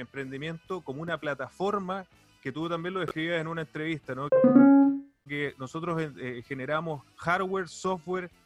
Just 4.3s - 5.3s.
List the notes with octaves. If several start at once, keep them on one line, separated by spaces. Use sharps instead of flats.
C5
B3
C#4